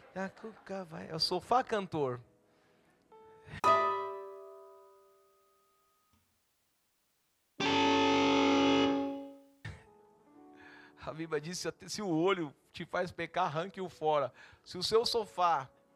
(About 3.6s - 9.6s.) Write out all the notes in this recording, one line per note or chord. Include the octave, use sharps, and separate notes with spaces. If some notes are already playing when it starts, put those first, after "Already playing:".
G4 D5 E5 B5 D#6
C#4 G4 A4